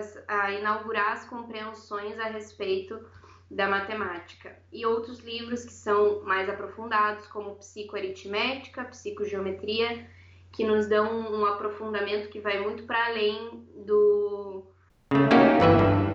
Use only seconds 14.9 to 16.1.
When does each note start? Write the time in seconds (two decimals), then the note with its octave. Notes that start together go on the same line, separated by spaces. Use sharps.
15.11 C#3 A3
15.31 A3 A#3 C#4 D#4 F#4 G4
15.60 G1 E3 B4 E5
15.79 G2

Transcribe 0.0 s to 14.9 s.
inaugurar as compreensões a respeito da matemática. E outros livros que são mais aprofundados, como Psicoaritmética, Psicogeometria, que nos dão um aprofundamento que vai muito para além do